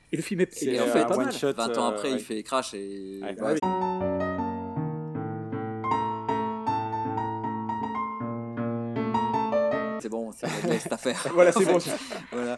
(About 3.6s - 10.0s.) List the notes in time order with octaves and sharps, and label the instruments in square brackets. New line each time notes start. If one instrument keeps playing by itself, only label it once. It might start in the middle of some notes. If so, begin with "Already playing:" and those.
[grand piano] F#3 A#5
A5
F#2 D5
D#5
A#3 A5
D#3
A2
A2
C6
A3 A#5
A3 A#5
A2 A5
A5
A2
A#5
A3 A#5
A#5
A3 A#5
C6
A#2
A#2
A3
A#5
A3 A5
D5
A3 D#5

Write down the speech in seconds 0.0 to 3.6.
Et le film est- Et en est fait, pas mal. 20 ans euh, après, ouais. il fait crash et bah oui.